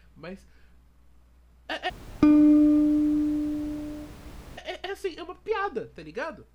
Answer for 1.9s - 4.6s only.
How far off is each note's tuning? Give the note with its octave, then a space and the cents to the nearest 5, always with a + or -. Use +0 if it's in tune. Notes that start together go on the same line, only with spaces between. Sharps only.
D4 +30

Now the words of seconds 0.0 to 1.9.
Mas. É,